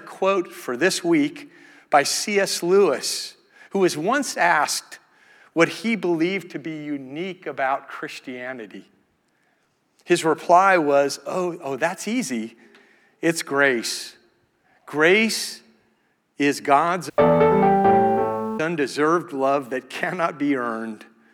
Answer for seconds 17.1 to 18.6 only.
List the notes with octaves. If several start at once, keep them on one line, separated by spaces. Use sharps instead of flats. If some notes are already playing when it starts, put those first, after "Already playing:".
E2 A4 D5
A4
G3
G4
A2 G4
A3